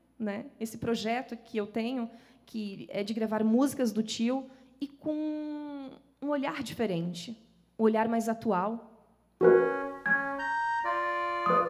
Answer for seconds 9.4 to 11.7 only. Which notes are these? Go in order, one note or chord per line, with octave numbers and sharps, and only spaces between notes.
C#4 F#4 A#4 B4
C#4 G#6
A#5 G6
F4 D5
B4 D#6